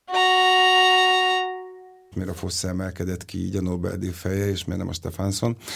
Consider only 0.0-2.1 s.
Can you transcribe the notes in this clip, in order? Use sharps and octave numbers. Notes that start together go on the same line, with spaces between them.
F#4 A#5